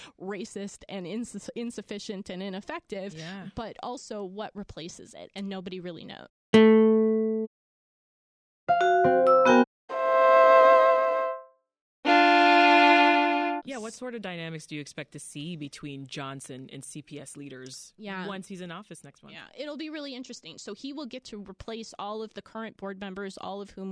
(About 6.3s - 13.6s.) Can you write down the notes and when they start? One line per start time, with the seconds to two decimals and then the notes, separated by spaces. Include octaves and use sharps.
6.54 A3
8.68 F5
8.81 F#4
9.04 C4
9.27 E6
9.45 B3 F#4 A#4 G5 G#5 G6
9.96 C5 E5
12.05 D4 F4